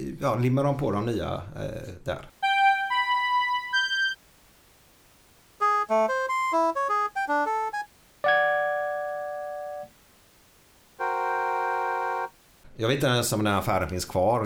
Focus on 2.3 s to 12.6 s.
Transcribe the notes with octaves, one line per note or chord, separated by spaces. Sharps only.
G5
B5
G6
G#4
A3
C5
C6
E4
C#5
G#4
G5
D4
A4
G#5
D5 F#5 G#6
F#4 A#4 C5 G5